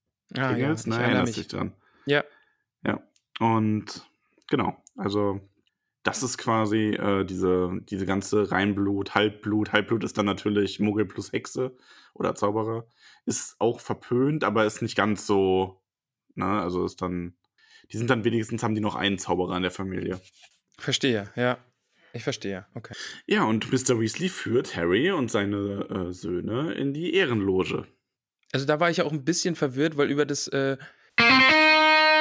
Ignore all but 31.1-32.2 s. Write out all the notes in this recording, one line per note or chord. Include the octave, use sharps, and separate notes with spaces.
A#3
C4
C4
D#4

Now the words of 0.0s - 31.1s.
Ah, Engels? ja. Nein, erinnerst dich dran. Ja. Ja. Und Genau. Also das ist quasi äh, diese, diese ganze Reinblut, Halbblut. Halbblut ist dann natürlich Muggel plus Hexe oder Zauberer. Ist auch verpönt, aber ist nicht ganz so, ne, also ist dann, die sind dann wenigstens, haben die noch einen Zauberer in der Familie. Verstehe, ja. Ich verstehe, okay. Ja, und Mr. Weasley führt Harry und seine äh, Söhne in die Ehrenloge. Also da war ich auch ein bisschen verwirrt, weil über das äh,